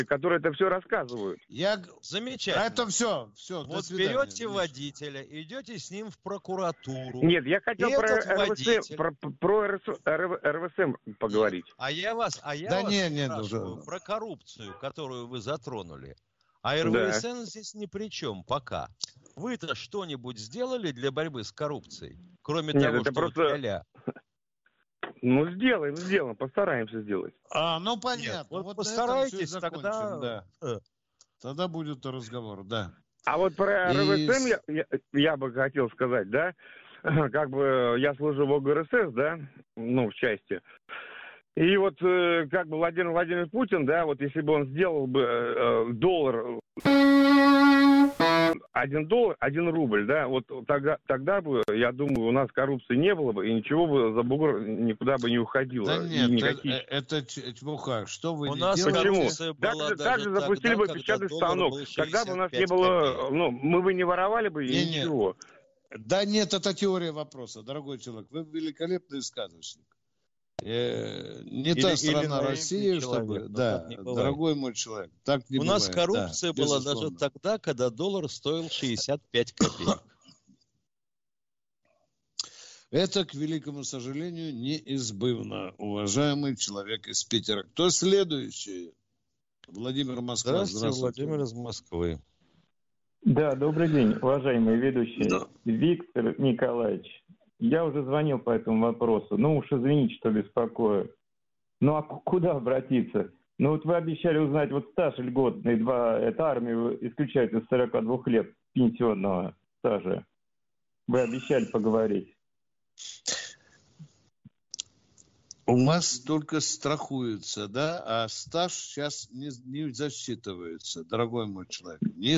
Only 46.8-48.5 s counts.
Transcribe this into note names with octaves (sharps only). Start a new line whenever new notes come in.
C#4
E4 B4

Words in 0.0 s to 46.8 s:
которые это все рассказывают. Я... Замечательно. Это все, все. Вот берете водителя, идете с ним в прокуратуру. Нет, я хотел про, водитель... РВС, про, про РВС, РВСМ поговорить. А я вас, а я да вас не, нет, уже... про коррупцию, которую вы затронули. А РВСН да. здесь ни при чем пока. Вы-то что-нибудь сделали для борьбы с коррупцией? Кроме Нет, того, это что просто... вот ну, сделаем, сделаем, постараемся сделать. А, ну, понятно. Нет, вот, вот постарайтесь, тогда... Да. Э. Тогда будет разговор, да. А вот про РВСМ я, я, я бы хотел сказать, да, как бы я служу в ОГРСС, да, ну, в части. И вот э, как бы Владимир Владимирович Путин, да, вот если бы он сделал бы э, доллар,